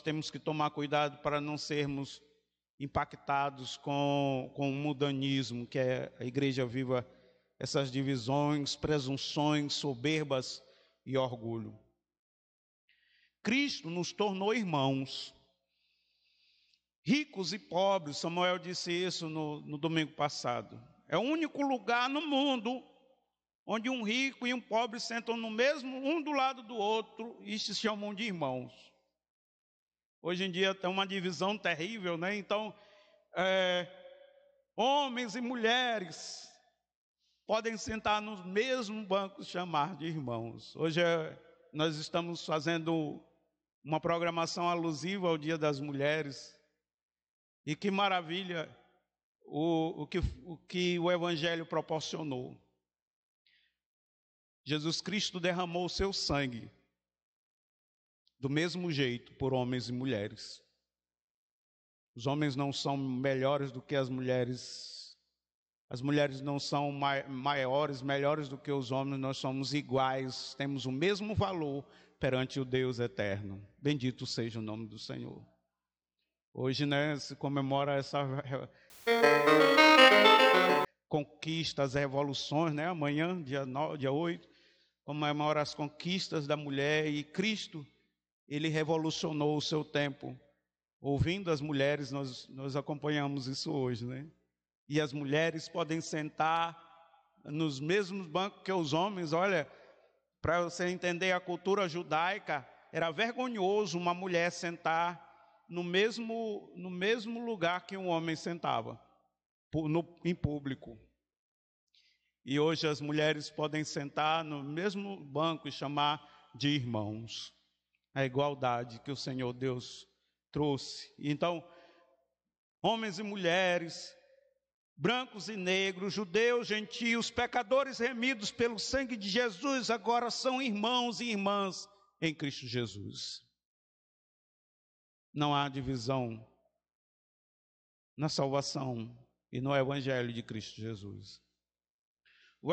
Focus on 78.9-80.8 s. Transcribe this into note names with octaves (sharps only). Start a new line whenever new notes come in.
A#3
D3
D#3
C#4
D#4
C4
G#3
A4
C4
F#3
D3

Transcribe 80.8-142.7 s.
conquista, as revoluções, né? Amanhã, dia, 9, dia 8, comemora as conquistas da mulher e Cristo, ele revolucionou o seu tempo. Ouvindo as mulheres, nós, nós acompanhamos isso hoje, né? E as mulheres podem sentar nos mesmos bancos que os homens. Olha, para você entender a cultura judaica, era vergonhoso uma mulher sentar no mesmo, no mesmo lugar que um homem sentava, no, em público. E hoje as mulheres podem sentar no mesmo banco e chamar de irmãos. A igualdade que o Senhor Deus trouxe. Então, homens e mulheres, brancos e negros, judeus, gentios, pecadores remidos pelo sangue de Jesus, agora são irmãos e irmãs em Cristo Jesus. Não há divisão na salvação e no evangelho de Cristo Jesus. O